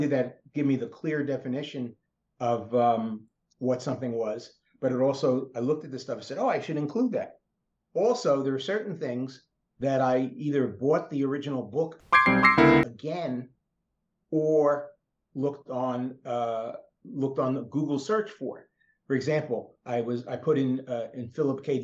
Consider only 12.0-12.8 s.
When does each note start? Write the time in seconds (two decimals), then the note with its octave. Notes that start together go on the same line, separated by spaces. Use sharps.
12.13 C6 D6 G6 G#6 C7 D7
12.26 B1 G3 C4 C7
12.43 C6 D6 E6 A#6 C7 C#7
12.57 C#2 D3 B3 E4 A#4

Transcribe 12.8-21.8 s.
again or looked on uh, looked on Google search for it. For example, I was I put in uh, in Philip K.